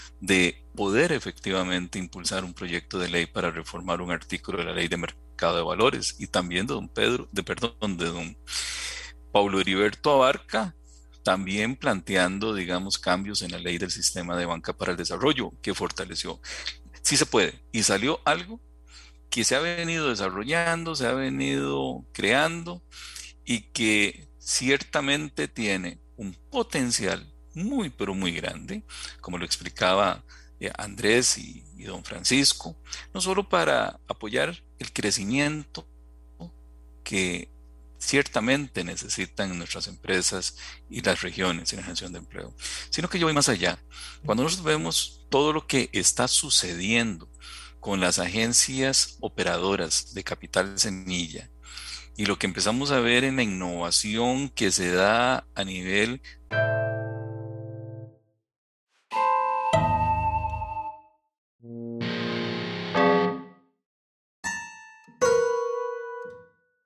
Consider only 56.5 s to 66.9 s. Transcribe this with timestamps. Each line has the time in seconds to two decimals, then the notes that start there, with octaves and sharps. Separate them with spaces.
56.51 A2 C3 D5 E5 G6
59.12 C5 A5 B5
59.73 G#1 D#2 D#4 E5
61.62 A#2
62.02 F3 G#3
62.95 F#3 C4 G#4 D5
64.44 A5 A#5
65.22 A#4 B4 C#5